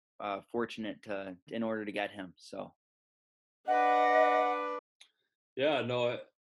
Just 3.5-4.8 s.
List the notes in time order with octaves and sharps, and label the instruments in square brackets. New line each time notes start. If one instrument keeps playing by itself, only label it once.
[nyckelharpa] D4 B4 [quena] D#5 [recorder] F#5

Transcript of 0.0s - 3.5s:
uh, fortunate to in order to get him. So